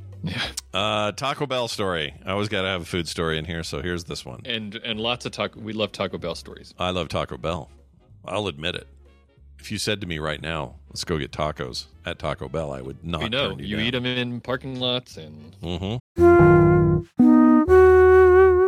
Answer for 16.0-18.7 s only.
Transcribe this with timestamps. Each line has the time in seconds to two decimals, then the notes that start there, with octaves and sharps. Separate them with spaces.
16.18 F2 F4
16.39 A1 F#2 D#3
17.19 B3 D#4
17.67 D#2 F#4